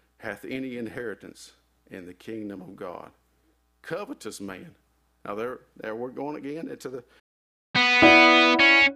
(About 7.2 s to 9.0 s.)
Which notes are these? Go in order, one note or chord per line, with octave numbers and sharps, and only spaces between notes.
B3
E4 D5 F#5
C#4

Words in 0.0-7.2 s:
hath any inheritance in the kingdom of God. Covetous man. Now there, there we're going again into the,